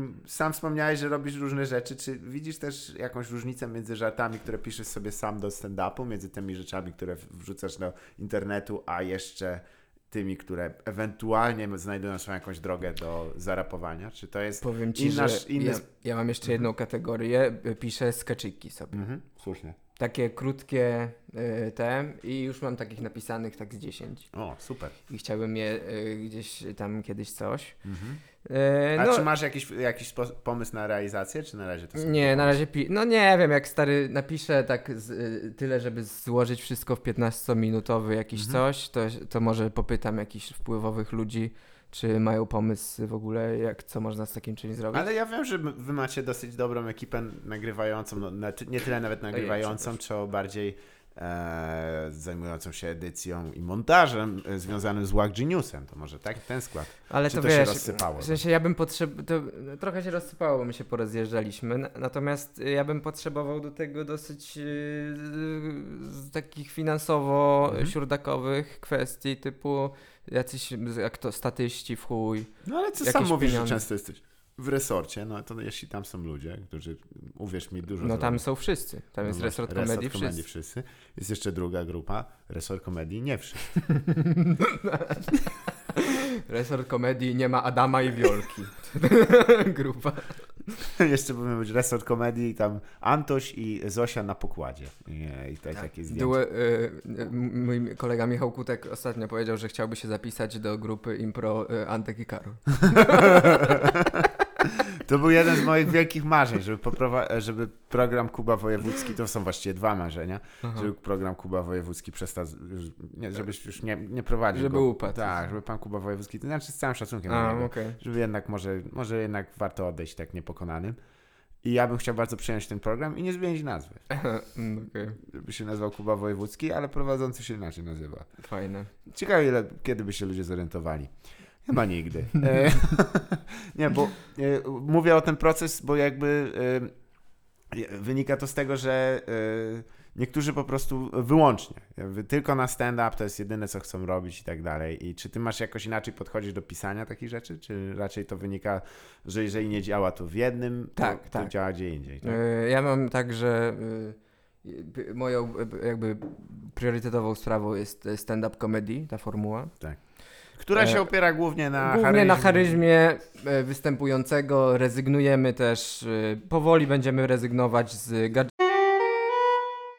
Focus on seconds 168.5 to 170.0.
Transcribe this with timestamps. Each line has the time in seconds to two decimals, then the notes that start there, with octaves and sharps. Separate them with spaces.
168.60 F#4
168.69 G4
169.00 A#4
169.30 B4